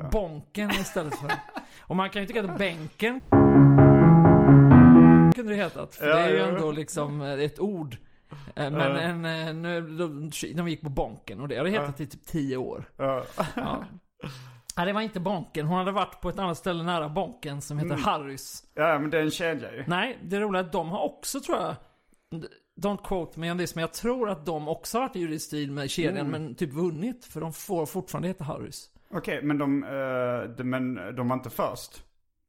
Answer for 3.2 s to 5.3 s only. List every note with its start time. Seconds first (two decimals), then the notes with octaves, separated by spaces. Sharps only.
3.32 C#2
3.55 C#3
3.78 C#2
4.01 E3
4.24 C#2
4.48 C#3
4.71 E2
4.95 E3